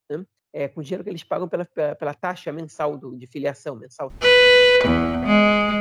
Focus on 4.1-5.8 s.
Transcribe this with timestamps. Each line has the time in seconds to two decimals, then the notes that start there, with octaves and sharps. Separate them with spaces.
4.22 B4
4.84 E2
5.26 G#3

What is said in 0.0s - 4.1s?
Né? é, com dinheiro que eles pagam pela, pela, pela taxa mensal do, de filiação, mensal,